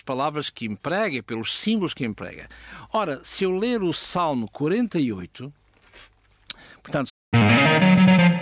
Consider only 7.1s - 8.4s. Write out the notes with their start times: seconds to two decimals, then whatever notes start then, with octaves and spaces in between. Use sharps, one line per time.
7.34 A#2
7.41 G#2
7.49 A#2
7.57 C#3
7.65 D#3
7.82 F#3
7.97 F#3
8.08 F#3
8.19 F3